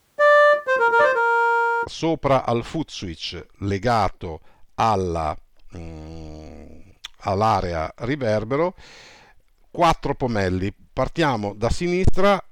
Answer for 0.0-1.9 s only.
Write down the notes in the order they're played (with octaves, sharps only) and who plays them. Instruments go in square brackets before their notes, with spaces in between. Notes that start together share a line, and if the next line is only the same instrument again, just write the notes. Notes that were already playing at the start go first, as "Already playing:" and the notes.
[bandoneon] D5
C5
A#4
A#4
D5
C5
A#4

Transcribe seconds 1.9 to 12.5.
sopra al foot switch legato alla, mh, all'area riverbero, quattro pomelli. Partiamo da sinistra